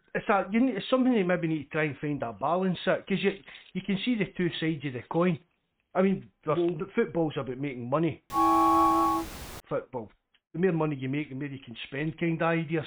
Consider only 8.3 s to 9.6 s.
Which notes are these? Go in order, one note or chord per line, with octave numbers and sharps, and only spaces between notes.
E4 G5 G#5 C#6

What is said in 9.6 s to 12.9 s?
Football, the more money you make, the more you can spend, kind of idea.